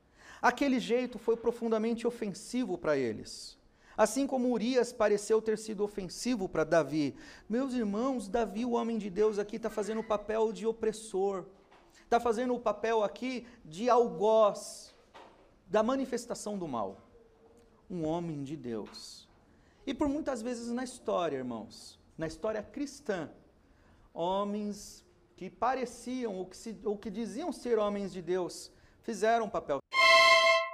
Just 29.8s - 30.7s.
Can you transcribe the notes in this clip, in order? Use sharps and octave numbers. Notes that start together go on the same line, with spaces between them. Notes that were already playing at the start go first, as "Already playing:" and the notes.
E5 C6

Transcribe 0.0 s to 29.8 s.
Aquele jeito foi profundamente ofensivo para eles. Assim como Urias pareceu ter sido ofensivo para Davi. Meus irmãos, Davi, o homem de Deus, aqui está fazendo o papel de opressor, está fazendo o papel aqui de algoz, da manifestação do mal. Um homem de Deus. E por muitas vezes na história, irmãos, na história cristã, homens que pareciam ou que, se, ou que diziam ser homens de Deus fizeram um papel